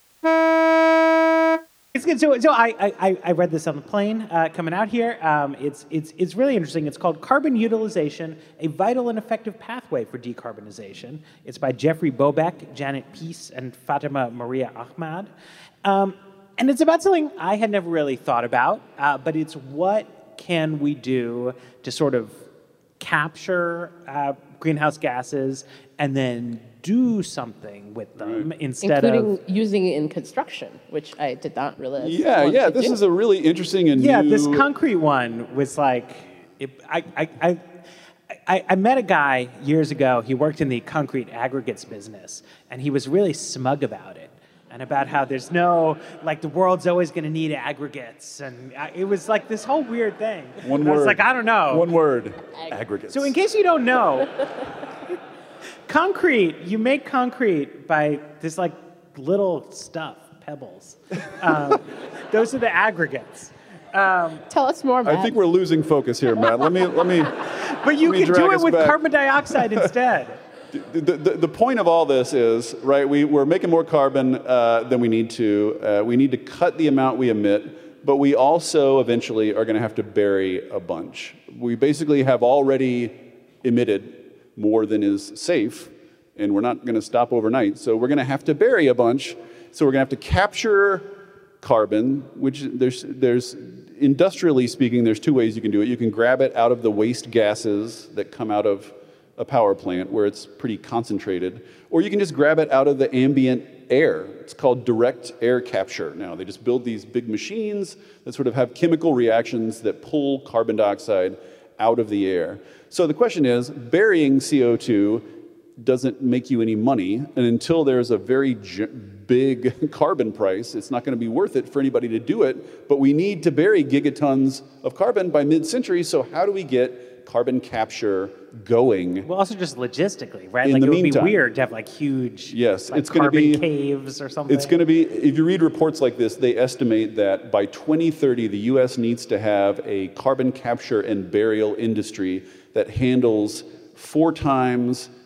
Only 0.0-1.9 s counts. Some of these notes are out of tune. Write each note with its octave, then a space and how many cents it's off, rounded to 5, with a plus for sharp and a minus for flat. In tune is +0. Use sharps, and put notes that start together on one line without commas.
E4 -30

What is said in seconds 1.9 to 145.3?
It's good. So, so I, I, I read this on the plane uh, coming out here. Um, it's, it's, it's really interesting. It's called Carbon Utilization, a Vital and Effective Pathway for Decarbonization. It's by Jeffrey Bobeck, Janet Peace, and Fatima Maria Ahmad. Um, and it's about something I had never really thought about, uh, but it's what can we do to sort of capture uh, greenhouse gases and then do something with them right. instead including of using it in construction which i did not realize yeah yeah this do. is a really interesting and yeah new... this concrete one was like it, I, I, I I, I, met a guy years ago. He worked in the concrete aggregates business, and he was really smug about it and about how there's no, like, the world's always going to need aggregates. And I, it was like this whole weird thing. One and word. I was like, I don't know. One word aggregates. So, in case you don't know, concrete, you make concrete by this, like, little stuff, pebbles. Um, those are the aggregates. Um, Tell us more, Matt. I think we're losing focus here, Matt. Let me, let me. But you can do it with back. carbon dioxide instead. The, the, point of all this is, right, we, we're making more carbon uh, than we need to. Uh, we need to cut the amount we emit, but we also eventually are going to have to bury a bunch. We basically have already emitted more than is safe, and we're not going to stop overnight. So we're going to have to bury a bunch. So we're going to have to capture carbon, which there's, there's industrially speaking, there's two ways you can do it. You can grab it out of the waste gases that come out of a power plant where it's pretty concentrated, or you can just grab it out of the ambient air. It's called direct air capture now. They just build these big machines that sort of have chemical reactions that pull carbon dioxide out of the air. So the question is burying CO2 doesn't make you any money, and until there's a very big carbon price, it's not going to be worth it for anybody to do it. But we need to bury gigatons of carbon by mid century, so how do we get carbon capture going. Well, also just logistically, right? In like the it meantime. would be weird to have like huge, Yes, like, it's gonna carbon be- caves or something. It's going to be, if you read reports like this, they estimate that by 2030, the US needs to have a carbon capture and burial industry that handles four times